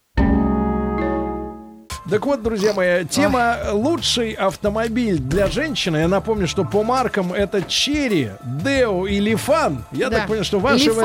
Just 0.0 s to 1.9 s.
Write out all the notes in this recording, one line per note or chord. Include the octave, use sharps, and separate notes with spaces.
C2 F#3 G3 A3 C#4 D#4 G#4
E4 C#5